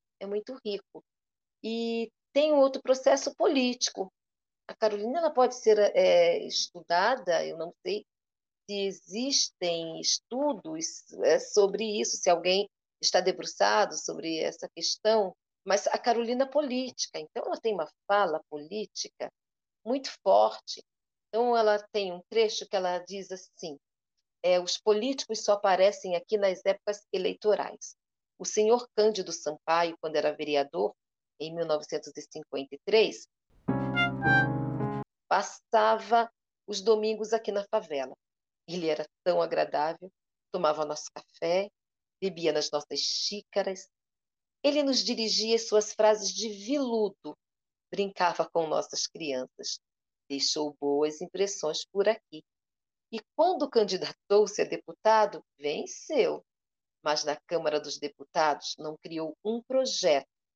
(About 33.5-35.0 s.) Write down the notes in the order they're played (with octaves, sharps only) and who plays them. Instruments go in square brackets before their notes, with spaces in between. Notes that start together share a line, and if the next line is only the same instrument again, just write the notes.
[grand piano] C2 C3 G3 C#4
[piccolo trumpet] F5
[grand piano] C2 C3 D#3 G#3 C#4 [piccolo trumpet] G5
[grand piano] C#3 G#3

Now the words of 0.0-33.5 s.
É muito rico. E tem outro processo político, a Carolina ela pode ser é, estudada, eu não sei se existem estudos é, sobre isso, se alguém está debruçado sobre essa questão, mas a Carolina política, então ela tem uma fala política muito forte. Então ela tem um trecho que ela diz assim: é, os políticos só aparecem aqui nas épocas eleitorais. O senhor Cândido Sampaio, quando era vereador, em 1953,